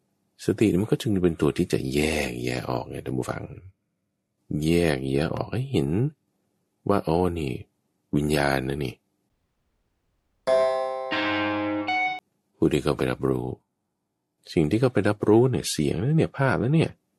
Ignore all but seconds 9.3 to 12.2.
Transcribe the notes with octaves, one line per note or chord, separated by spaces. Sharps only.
C3
D#4 C5
F#5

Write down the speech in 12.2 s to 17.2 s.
ผู้ที่เขาไปรับรู้สิ่งที่เขาไปรับรู้เนี่ยเสียงแล้วเนี่ยภาพแล้วเนี่ย